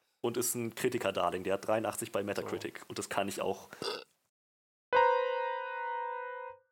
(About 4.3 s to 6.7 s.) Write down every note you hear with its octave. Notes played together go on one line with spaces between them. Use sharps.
B4 C5 A#5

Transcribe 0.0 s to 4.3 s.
und ist ein Kritiker-Darling. Der hat 83 bei Metacritic und das kann ich auch